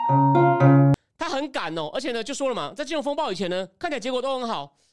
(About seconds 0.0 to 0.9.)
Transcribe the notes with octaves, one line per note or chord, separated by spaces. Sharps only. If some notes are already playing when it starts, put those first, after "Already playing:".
Already playing: A#5
C#3
F4
C#3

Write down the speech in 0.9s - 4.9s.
他很敢哦，而且呢，就说了嘛，在金融风暴以前呢，看起来结果都很好。